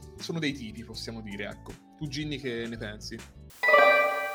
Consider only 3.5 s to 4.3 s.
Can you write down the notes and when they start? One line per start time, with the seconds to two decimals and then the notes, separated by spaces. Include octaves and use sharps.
3.63 B5
3.68 D#5
3.73 D5
3.78 G5